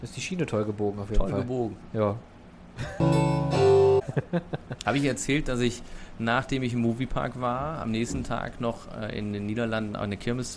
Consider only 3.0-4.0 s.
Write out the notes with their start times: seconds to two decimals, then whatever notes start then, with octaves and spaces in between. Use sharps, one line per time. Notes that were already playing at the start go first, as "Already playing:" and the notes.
Already playing: C#2 C#3 E3 A3
3.12 A4
3.51 G2 D3 F3 A3